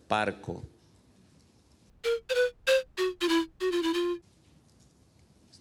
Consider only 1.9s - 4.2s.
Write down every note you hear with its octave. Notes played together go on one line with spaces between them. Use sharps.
A#4
C5
B4
C5
F#4
F4
E4
F#4
F4
E4
F4